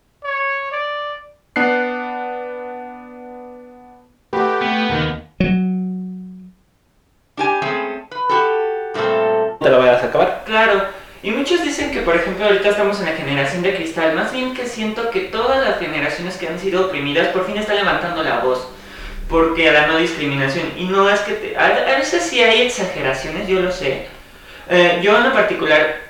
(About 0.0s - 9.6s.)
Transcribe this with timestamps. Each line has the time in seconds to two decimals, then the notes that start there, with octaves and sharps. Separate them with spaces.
0.24 C#5
0.72 D5
1.56 B3 D4 F#6 C7
4.33 A3 D4 F#4 G4 B4
4.62 B3
4.89 D#2 D#3 A#3
5.40 F#3
7.37 D4 G4 G#5
7.62 G#3 A3 C4 C#4 G#4 A4
8.11 B4
8.29 F#4 G4 A4
8.94 G2 A#2 A3 C4 A4